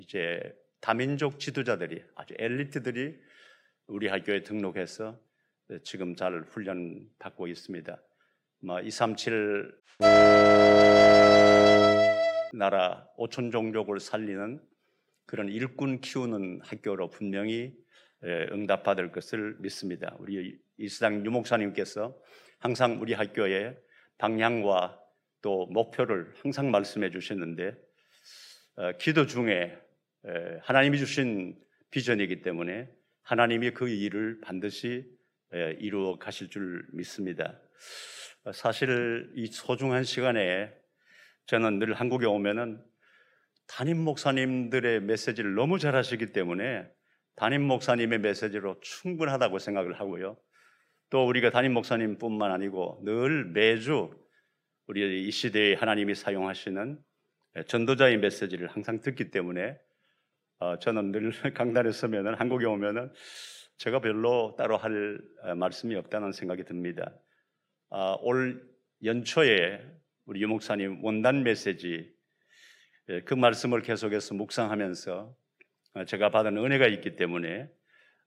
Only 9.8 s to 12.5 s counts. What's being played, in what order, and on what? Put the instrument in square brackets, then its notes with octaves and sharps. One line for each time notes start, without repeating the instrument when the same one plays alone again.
[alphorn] G#2 [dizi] E5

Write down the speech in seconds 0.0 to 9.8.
이제 다민족 지도자들이 아주 엘리트들이 우리 학교에 등록해서 지금 잘 훈련 받고 있습니다. 237